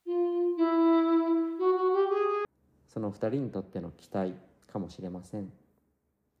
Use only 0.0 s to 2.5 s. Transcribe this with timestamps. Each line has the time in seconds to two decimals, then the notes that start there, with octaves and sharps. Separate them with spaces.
0.06 F4
0.56 E4
1.58 F#4
1.75 F#4
1.92 G4
2.09 G#4